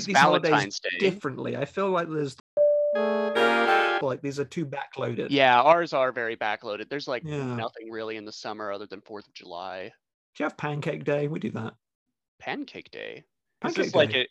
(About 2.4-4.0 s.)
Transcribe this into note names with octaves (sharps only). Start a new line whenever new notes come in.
D5
A3 G#4
C#3 A#3 F4 G4 A#4 G#5
G#3 A4 G5